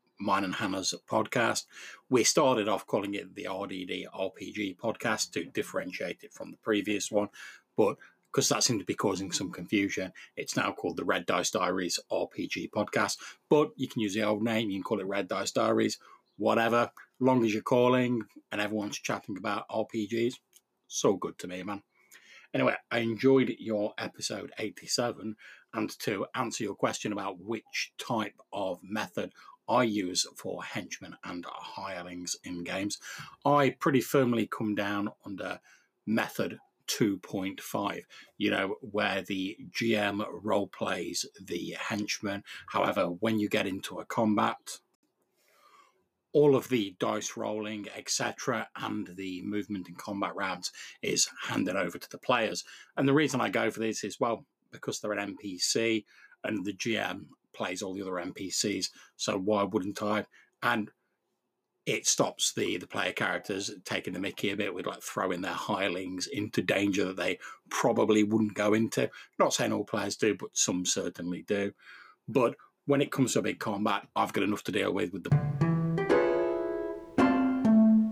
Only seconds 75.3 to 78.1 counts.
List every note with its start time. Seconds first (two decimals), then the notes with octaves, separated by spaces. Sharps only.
75.32 D3
75.61 E3
75.98 G4
76.09 E4 F4 G#4 A4 B4 C#5
77.18 C4 F#4 D5 F5 A5 C6
77.65 A3